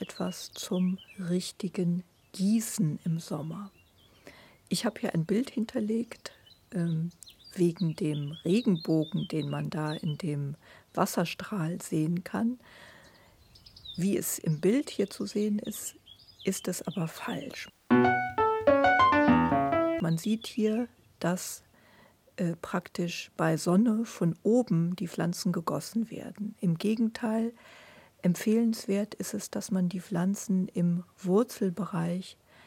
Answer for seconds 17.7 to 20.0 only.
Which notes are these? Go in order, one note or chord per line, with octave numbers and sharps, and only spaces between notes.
B2
F#5
A4
C#4
F#5
C6
D4
E2
C#3
E4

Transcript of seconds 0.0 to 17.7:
etwas zum richtigen Gießen im Sommer. Ich habe hier ein Bild hinterlegt ähm, wegen dem Regenbogen, den man da in dem Wasserstrahl sehen kann. Wie es im Bild hier zu sehen ist, ist es aber falsch.